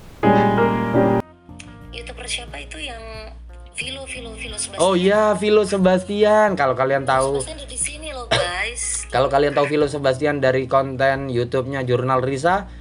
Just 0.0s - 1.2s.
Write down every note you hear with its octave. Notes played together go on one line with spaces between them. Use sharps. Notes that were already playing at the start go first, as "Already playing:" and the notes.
A#2 G3 G#3 C#4 G4 G#4
A#3 A#4
A#2 G3 C#4 G4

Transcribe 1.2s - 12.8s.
YouTuber- siapa itu yang Vilo Vilo Vilo Sebastian Oh iya, Vilo Sebastian. Kalau kalian tahu, Sebastian ada di sini loh guys kalau kalian tahu Vilo Sebastian dari konten YouTube-nya Jurnal Risa,